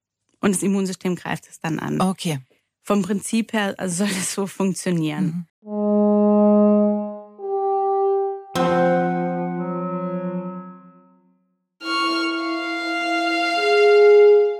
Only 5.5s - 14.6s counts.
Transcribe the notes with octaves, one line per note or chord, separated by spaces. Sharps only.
G#3
G4
F3 C4 F#5
F#3
E4 C#6 F6
F5
G#4